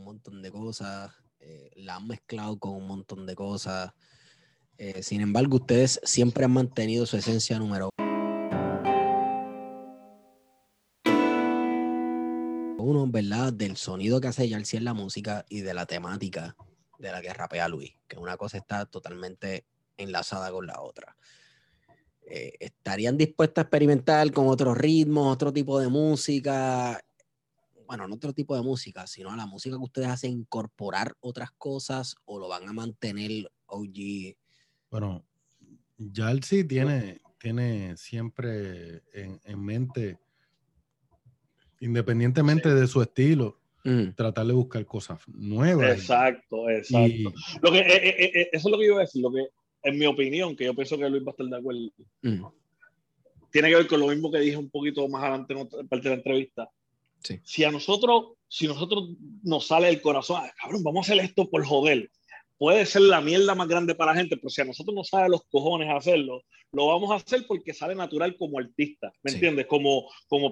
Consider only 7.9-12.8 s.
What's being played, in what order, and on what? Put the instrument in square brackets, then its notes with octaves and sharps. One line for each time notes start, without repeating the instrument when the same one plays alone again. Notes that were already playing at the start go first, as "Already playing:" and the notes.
[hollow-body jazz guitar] G#3 C#4 D#4 E4
F#2 B2 D3 F3 G3 C4
G#3 C4 G4
A3 B3 D4 E4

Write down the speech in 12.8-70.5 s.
uno, ¿verdad? Del sonido que hace Yalsi en la música y de la temática de la que rapea Luis, que una cosa está totalmente enlazada con la otra. Eh, ¿Estarían dispuestos a experimentar con otros ritmos, otro tipo de música? Bueno, no otro tipo de música, sino a la música que ustedes hacen, incorporar otras cosas o lo van a mantener OG. Bueno, Yalsi tiene, tiene siempre en, en mente, independientemente de su estilo, Mm, tratar de buscar cosas nuevas. Exacto, exacto. Y, Lo que, eh, eh, eh, eso es lo que yo iba a decir, lo que, en mi opinión, que yo pienso que Luis va a estar de acuerdo, mm, tiene que ver con lo mismo que dije un poquito más adelante en otra parte de la entrevista. Sí. Si a nosotros, si nosotros nos sale el corazón, "Ah, cabrón, vamos a hacer esto por joder, puede ser la mierda más grande para la gente, pero si a nosotros nos sale los cojones hacerlo, lo vamos a hacer porque sale natural como artista, ¿me Sí. entiendes? Como, como